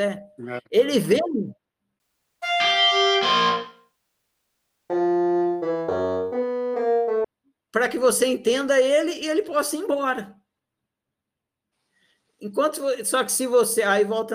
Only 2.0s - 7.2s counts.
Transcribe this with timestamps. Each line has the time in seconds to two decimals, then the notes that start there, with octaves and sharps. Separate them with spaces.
2.42 F5
2.61 G4
3.23 A#3 C5
4.90 F3
5.62 E3
5.88 F#2
6.32 B3
6.76 A#3
7.07 A3